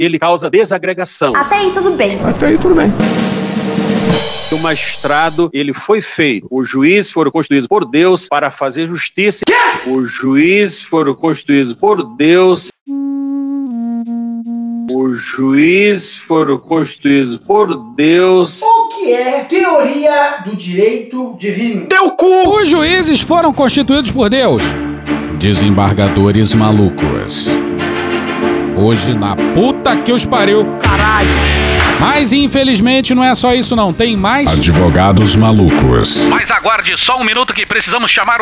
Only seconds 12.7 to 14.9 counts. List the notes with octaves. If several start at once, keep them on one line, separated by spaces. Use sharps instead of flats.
C#4
B3
A#3
A#3
A#3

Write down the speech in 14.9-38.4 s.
Os juízes foram constituídos por Deus. O que é teoria do direito divino? Teu cu! Os juízes foram constituídos por Deus. Desembargadores malucos. Hoje na puta que os pariu. Caralho. Mas infelizmente não é só isso não, tem mais advogados malucos. Mas aguarde só um minuto que precisamos chamar